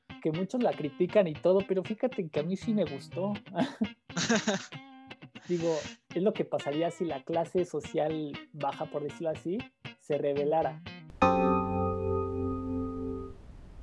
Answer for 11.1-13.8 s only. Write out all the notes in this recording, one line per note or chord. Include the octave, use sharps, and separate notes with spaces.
F#2 C4 G4 A4 D#6